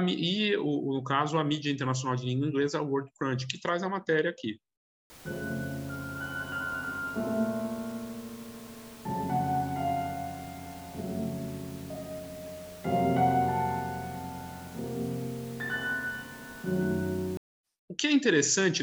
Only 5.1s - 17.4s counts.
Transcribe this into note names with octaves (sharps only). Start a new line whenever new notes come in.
F2 C#3 F3 A3 F#6
F6
F6
F#6
F#6
F6
F6
A#2 A3
F2 C#3 F#3 A3 A5
F#5
F#5
F5
F2 C#3 F#3 A3
D#5
F2 C3 F#3 A#3 F5
F#5
A5
C3 F3 A#3
A6
F#6
F#2 D#3 F#3 A3 F#6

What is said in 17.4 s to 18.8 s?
O que é interessante,